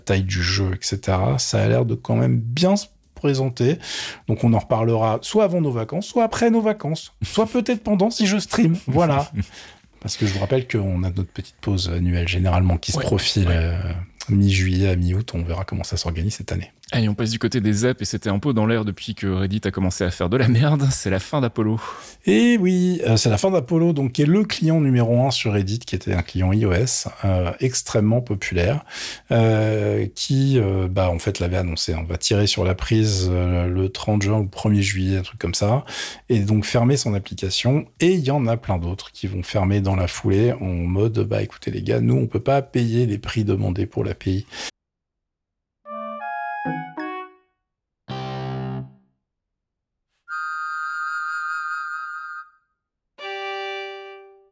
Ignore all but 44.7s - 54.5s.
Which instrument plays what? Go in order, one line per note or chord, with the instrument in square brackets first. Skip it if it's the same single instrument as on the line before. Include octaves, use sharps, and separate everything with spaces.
[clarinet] A3 [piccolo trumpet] D5
[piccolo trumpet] F5 [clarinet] G#5
[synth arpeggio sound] D#3 E3 C4 [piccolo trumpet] F#5
[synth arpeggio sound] D#4 G#6 [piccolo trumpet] F#4
[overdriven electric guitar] C2 G4
[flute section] D#6 F6 G6
[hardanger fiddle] G4 D5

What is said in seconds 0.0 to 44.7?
taille du jeu, etc. Ça a l'air de quand même bien se présenter. Donc on en reparlera soit avant nos vacances, soit après nos vacances, soit peut-être pendant si je stream. Voilà. Parce que je vous rappelle qu'on a notre petite pause annuelle généralement qui se profile Ouais. euh, mi-juillet à mi-août. On verra comment ça s'organise cette année. On passe du côté des apps et c'était un peu dans l'air depuis que Reddit a commencé à faire de la merde. C'est la fin d'Apollo. Et oui, euh, c'est la fin d'Apollo, donc qui est le client numéro un sur Reddit, qui était un client iOS euh, extrêmement populaire, euh, qui, bah, en fait, l'avait annoncé. On va tirer sur la prise le 30 juin ou le 1er juillet, un truc comme ça, et donc fermer son application. Et il y en a plein d'autres qui vont fermer dans la foulée en mode, bah, écoutez les gars, nous, on peut pas payer les prix demandés pour l'API